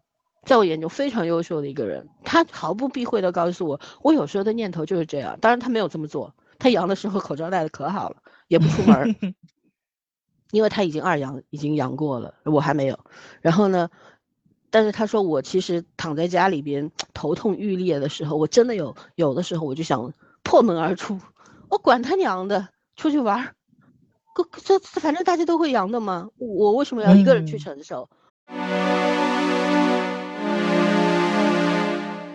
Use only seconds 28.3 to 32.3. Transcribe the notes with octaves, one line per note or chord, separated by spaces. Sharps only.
F#3 B3 D4
F3 G#3 D4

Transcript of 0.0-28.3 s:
在我眼中非常优秀的一个人，他毫不避讳的告诉我，我有时候的念头就是这样。当然他没有这么做，他阳的时候口罩戴的可好了，也不出门，因为他已经二阳，已经阳过了，我还没有。然后呢，但是他说我其实躺在家里边头痛欲裂的时候，我真的有有的时候我就想破门而出。我管他娘的，出去玩儿，这反正大家都会阳的嘛，我为什么要一个人去承受？